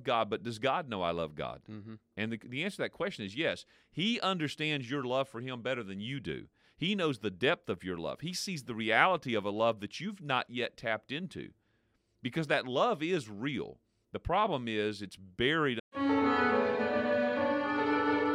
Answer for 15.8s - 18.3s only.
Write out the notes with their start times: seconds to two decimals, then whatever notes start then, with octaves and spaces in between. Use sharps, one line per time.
15.94 C#4 C#5
16.09 A4
16.23 B3 G#4
16.37 B4
16.51 A3 C#5
16.79 B3 D5
16.93 D5
17.36 D4 C#5
17.64 G#4
17.78 A4
17.92 B4
18.07 A4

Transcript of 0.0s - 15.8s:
God, but does God know I love God? Mm-hmm. And the, the answer to that question is yes. He understands your love for Him better than you do. He knows the depth of your love. He sees the reality of a love that you've not yet tapped into because that love is real. The problem is it's buried